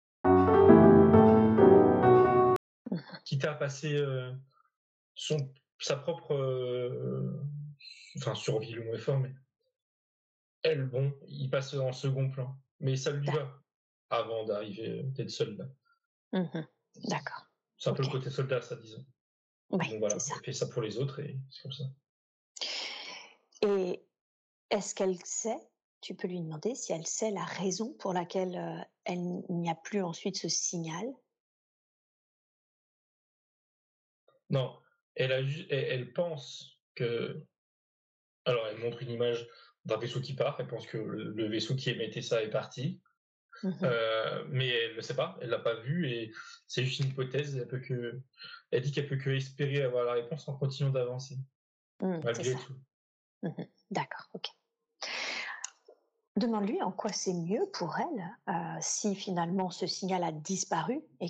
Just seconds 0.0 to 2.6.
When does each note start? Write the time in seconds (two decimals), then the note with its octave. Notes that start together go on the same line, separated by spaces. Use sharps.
0.24 F#2 F#4
0.47 A4
0.54 G4
0.69 E3 A3 E4
0.84 G4
1.13 A2 A4
1.58 F#3 B3 D#4 G4
2.02 B2 F#4
2.25 F#4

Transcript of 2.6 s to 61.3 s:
euh, quitte à passer son, sa propre, enfin, survie, le mot est fort, mais elle, bon, il passe en second plan, mais ça lui va avant d'arriver d'être soldat. D'accord. C'est un peu le côté soldat, ça, disons. Oui, voilà, ça. elle fait ça pour les autres et c'est comme ça. Et est-ce qu'elle sait, tu peux lui demander si elle sait la raison pour laquelle euh, elle n'y a plus ensuite ce signal Non, elle, a, elle, pense que. Alors, elle montre une image d'un vaisseau qui part, elle pense que le vaisseau qui émettait ça est parti. Mmh euh, mais elle ne sait pas, elle l'a pas vu et c'est juste une hypothèse. Elle peut que, elle dit qu'elle peut que espérer avoir la réponse en continuant d'avancer mmh, malgré tout. Mmh D'accord, ok. Demande-lui en quoi c'est mieux pour elle euh, si finalement ce signal a disparu et